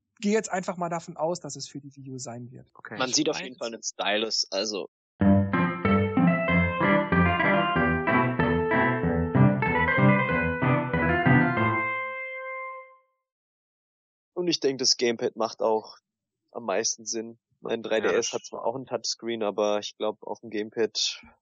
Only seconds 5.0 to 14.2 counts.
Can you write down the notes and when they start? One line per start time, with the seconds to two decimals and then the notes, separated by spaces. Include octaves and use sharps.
5.21 G2
5.53 F3 C4
5.85 G2 A4
6.17 F3 C4
6.27 E5
6.48 F2 C5
6.80 E3 G3 D4
7.12 F2 G4
7.26 F4
7.40 E4
7.44 E3 G3 D4
7.54 F4
7.76 E2 G4
8.07 B2 A3 C4 E4
8.39 E2 A4
8.71 B2 A3 C4 E4
9.03 E2
9.35 C3 G3 D4
9.62 E2 A4
9.75 B4
9.88 C5
9.98 C3 G3 D4
10.09 B4
10.19 C5
10.29 E2 B4
10.62 C3 E3 B3 D4
10.93 E2 B4
11.02 E4
11.09 F4
11.26 C3 E3 B3 D4 G4
11.41 F4
11.57 A2 C5